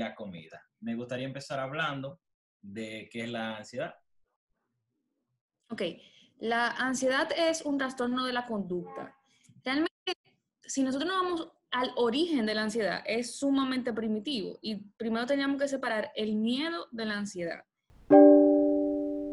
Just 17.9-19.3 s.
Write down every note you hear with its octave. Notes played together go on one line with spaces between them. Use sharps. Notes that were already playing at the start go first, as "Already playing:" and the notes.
D4 G4 D5 G5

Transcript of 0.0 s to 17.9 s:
la comida. Me gustaría empezar hablando de qué es la ansiedad. Ok, la ansiedad es un trastorno de la conducta. Realmente, si nosotros nos vamos al origen de la ansiedad, es sumamente primitivo y primero teníamos que separar el miedo de la ansiedad.